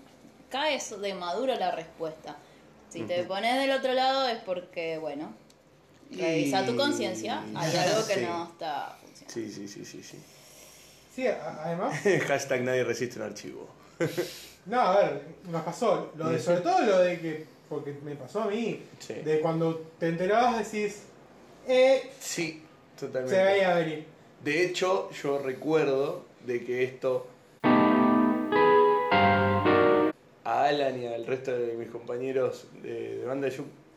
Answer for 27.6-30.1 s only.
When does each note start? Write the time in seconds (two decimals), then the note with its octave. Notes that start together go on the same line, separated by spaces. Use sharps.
27.64 A3 B3 D#4 G4
28.52 G#4 B4
29.11 G2 G4 C5 F5 A#5
29.65 D#4 F#4 A#4 D5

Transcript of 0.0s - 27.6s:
caes de maduro la respuesta. Si te pones del otro lado es porque, bueno, revisa tu conciencia, hay algo que Sí. no está funcionando. Sí, sí, sí, sí, sí. Sí, a- además, Hashtag nadie resiste un archivo. no, a ver, nos pasó. Lo de, sobre todo lo de que, porque me pasó a mí, Sí. de cuando te enterabas decís, eh, Sí, se totalmente. veía venir. De hecho, yo recuerdo de que esto